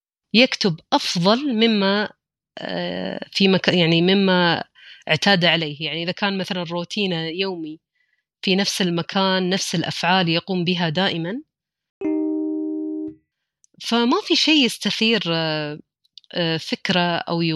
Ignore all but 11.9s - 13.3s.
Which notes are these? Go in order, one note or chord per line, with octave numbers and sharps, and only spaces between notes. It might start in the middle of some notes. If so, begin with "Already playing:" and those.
D#4 G4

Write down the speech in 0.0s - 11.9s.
يكتب أفضل مما في مكان يعني مما اعتاد عليه. يعني إذا كان مثلا روتينه يومي في نفس المكان نفس الأفعال يقوم بها دائما.